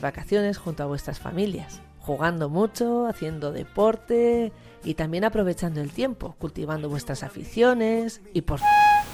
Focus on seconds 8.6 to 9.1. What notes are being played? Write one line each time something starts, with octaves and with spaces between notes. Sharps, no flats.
G#5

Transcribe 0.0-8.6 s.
vacaciones junto a vuestras familias jugando mucho, haciendo deporte y también aprovechando el tiempo, cultivando vuestras aficiones y por